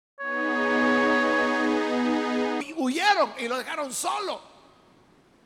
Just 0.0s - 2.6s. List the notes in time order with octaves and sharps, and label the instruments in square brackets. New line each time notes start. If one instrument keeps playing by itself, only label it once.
[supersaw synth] B3 D#4 G#4 [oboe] C#5